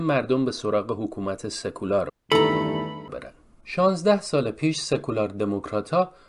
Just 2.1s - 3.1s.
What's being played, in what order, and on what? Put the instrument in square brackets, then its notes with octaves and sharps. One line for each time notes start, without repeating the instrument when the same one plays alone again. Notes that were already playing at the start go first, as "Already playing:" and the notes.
[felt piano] E2 D#3 A3 [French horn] G2 [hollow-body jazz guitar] A4 A#5 [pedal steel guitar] B5